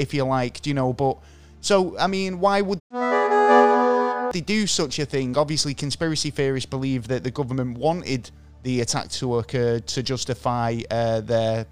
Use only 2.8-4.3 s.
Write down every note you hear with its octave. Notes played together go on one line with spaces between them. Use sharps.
B3
E5
G#4 D5
G#4
B3 D5
B3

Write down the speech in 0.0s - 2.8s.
if you liked, you know, but. So, I mean, why would